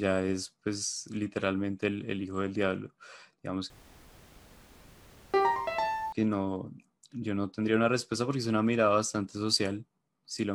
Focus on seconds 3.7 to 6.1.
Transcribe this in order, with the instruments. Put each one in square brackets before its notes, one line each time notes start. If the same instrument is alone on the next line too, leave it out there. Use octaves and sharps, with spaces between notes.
[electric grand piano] G4
A#5
C6
E5
A5